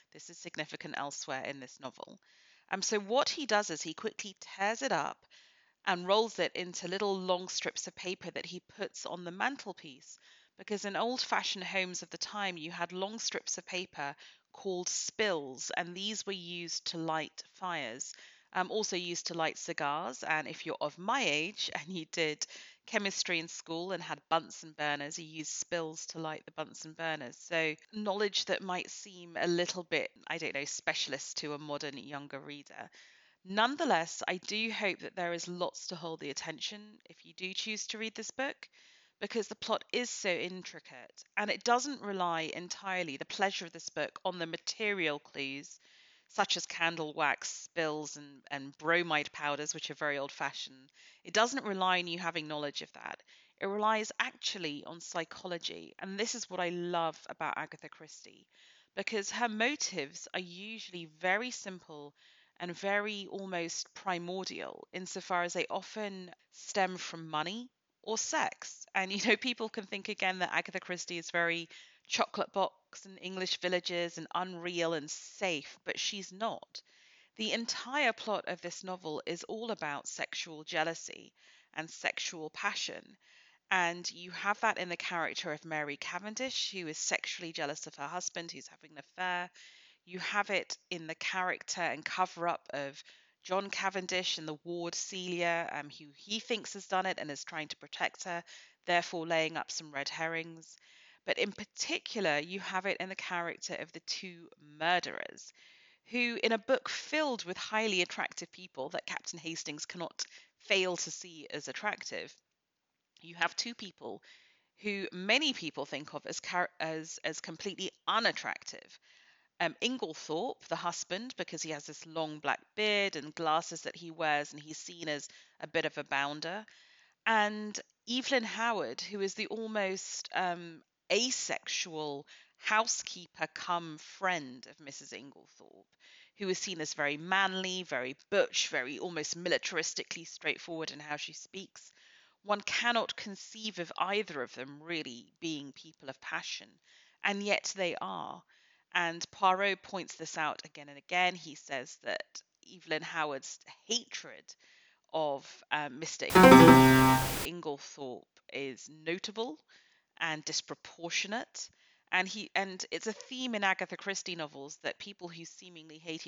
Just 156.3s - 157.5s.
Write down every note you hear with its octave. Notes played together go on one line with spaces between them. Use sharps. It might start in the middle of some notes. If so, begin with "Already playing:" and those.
F#3
C4
C3
E3
C3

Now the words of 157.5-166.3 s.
Inglethorpe is notable and disproportionate and he and it's a theme in Agatha Christie novels that people who seemingly hate